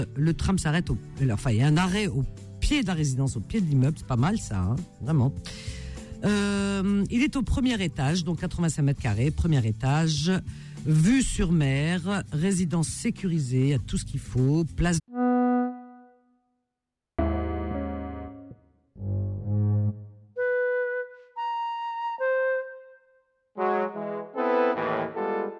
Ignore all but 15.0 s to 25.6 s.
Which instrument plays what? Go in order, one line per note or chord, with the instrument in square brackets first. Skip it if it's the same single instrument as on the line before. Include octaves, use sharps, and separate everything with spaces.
[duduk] B3
[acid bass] D#2 [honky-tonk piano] G#2 [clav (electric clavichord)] E4
[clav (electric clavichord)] C#4
[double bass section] G1
G#2
[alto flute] B4
A#5
C5
[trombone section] F#3 G#3
E3 G#3
B3 C4 E4 A4 B4
D#2 A2 E3
G3 G#3 B3 F4 G4 A4